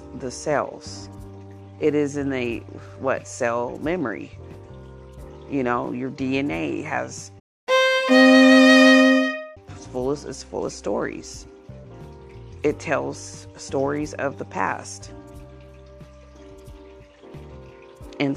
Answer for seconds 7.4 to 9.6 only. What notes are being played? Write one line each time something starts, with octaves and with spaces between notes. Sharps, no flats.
C5
C4 D#5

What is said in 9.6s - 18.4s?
full of, is full of stories. It tells stories of the past. And